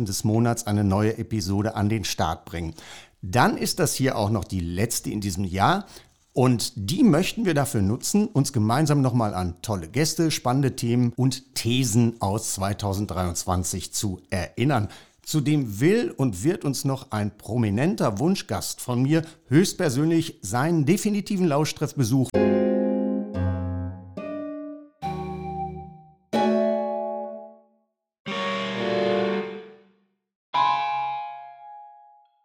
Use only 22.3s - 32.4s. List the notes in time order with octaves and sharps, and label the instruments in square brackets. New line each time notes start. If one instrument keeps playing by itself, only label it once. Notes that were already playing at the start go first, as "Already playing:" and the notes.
[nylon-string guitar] G#3 C4 F4 F#4 G#4 C5
F#2 C4
D4 D#5
[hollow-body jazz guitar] D#2 F#3 [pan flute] G5
[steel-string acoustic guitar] A3 F#4 D5 E5 G#5
[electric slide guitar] G3 A#4 [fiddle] C#5
[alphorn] A#2 [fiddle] F#4 A4
[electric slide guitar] F5 G#5 [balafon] B5 C6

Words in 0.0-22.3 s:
des Monats eine neue Episode an den Start bringen. Dann ist das hier auch noch die letzte in diesem Jahr. Und die möchten wir dafür nutzen, uns gemeinsam nochmal an tolle Gäste, spannende Themen und Thesen aus 2023 zu erinnern. Zudem will und wird uns noch ein prominenter Wunschgast von mir höchstpersönlich seinen definitiven Lauschtreffbesuch